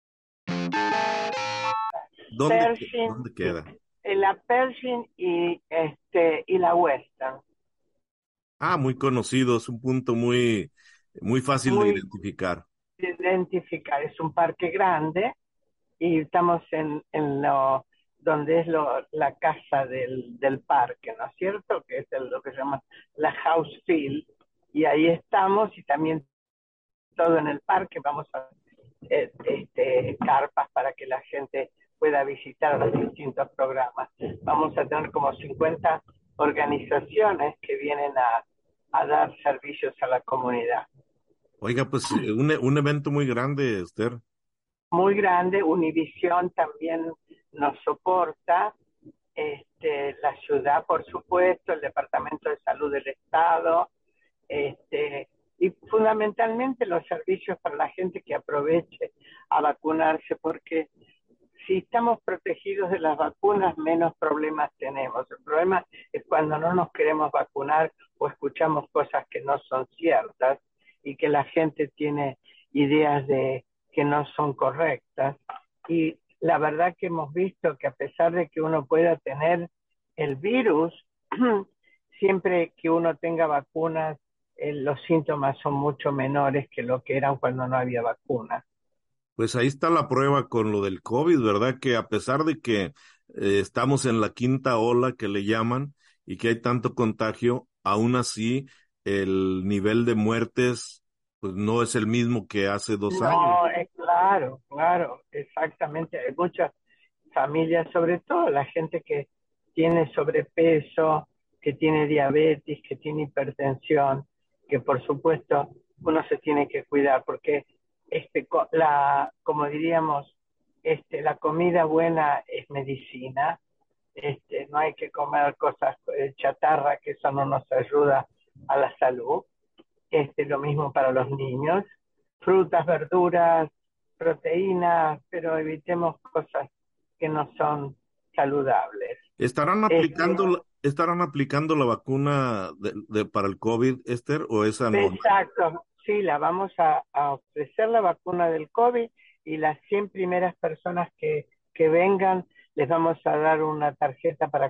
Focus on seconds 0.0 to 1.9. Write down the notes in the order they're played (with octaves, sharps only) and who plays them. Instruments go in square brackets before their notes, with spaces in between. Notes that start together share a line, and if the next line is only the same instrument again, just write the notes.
[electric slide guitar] F3 C4
[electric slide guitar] D#4 G#4 [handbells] A5 G6 A6
[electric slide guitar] G#4 A#4 E5 [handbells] G#5
[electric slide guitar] C5 A#5
[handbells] A5 C#6 E6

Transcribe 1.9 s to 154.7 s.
¿dónde, ¿Dónde queda? En la Pershing y, este, y la Western. Ah, muy conocido, es un punto muy, muy fácil de identificar. identificar, es un parque grande, y estamos en, en lo, donde es lo, la casa del, del parque, ¿no es cierto? Que es lo que se llama la House Field, y ahí estamos y también todo en el parque, vamos a eh, este, carpas para que la gente pueda visitar los distintos programas. Vamos a tener como 50 organizaciones que vienen a, a dar servicios a la comunidad. Oiga, pues eh, un, un evento muy grande, Esther. Muy grande, Univisión también nos soporta, este, la ciudad, por supuesto, el Departamento de Salud del Estado, este, y fundamentalmente los servicios para la gente que aproveche a vacunarse, porque si estamos protegidos de las vacunas, menos problemas tenemos. El problema es cuando no nos queremos vacunar o escuchamos cosas que no son ciertas y que la gente tiene ideas de que no son correctas. Y la verdad que hemos visto que a pesar de que uno pueda tener el virus, siempre que uno tenga vacunas, eh, los síntomas son mucho menores que lo que eran cuando no había vacunas. Pues ahí está la prueba con lo del COVID, ¿verdad? Que a pesar de que eh, estamos en la quinta ola que le llaman y que hay tanto contagio, aún así el nivel de muertes pues no es el mismo que hace dos años. No, es claro, claro, exactamente. Hay muchas familias, sobre todo la gente que tiene sobrepeso, que tiene diabetes, que tiene hipertensión, que por supuesto uno se tiene que cuidar porque este, la, como diríamos, este, la comida buena es medicina, este, no hay que comer cosas eh, chatarra, que eso no nos ayuda a la salud. Este, lo mismo para los niños, frutas, verduras, proteínas, pero evitemos cosas que no son saludables. ¿Estarán este, aplicando, estarán aplicando la vacuna de, para el COVID, Esther, o esa no? Exacto, sí, la vamos a, ofrecer la vacuna del COVID y las 100 primeras personas que, que vengan les vamos a dar una tarjeta para